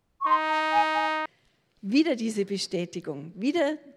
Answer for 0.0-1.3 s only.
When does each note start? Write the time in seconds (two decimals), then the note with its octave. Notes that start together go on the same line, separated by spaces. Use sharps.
0.22 C#6
0.27 D#4 C6
0.50 A#5
0.73 G#5
0.96 G#5